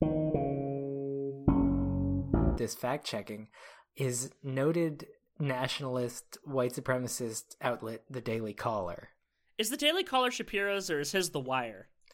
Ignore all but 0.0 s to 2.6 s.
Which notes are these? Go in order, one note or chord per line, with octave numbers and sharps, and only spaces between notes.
D#3
C#3
F#1 C#4
A1 D2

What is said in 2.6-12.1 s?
this fact checking is noted nationalist white supremacist outlet the Daily Caller. Is the Daily Caller Shapiro's or is his The Wire?